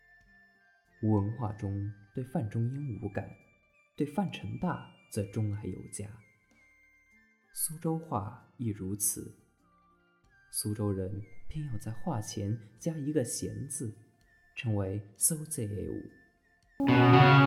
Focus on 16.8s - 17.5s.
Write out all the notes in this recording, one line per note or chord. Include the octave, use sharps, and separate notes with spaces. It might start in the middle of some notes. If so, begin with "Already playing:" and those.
Already playing: C#4
B2
C#3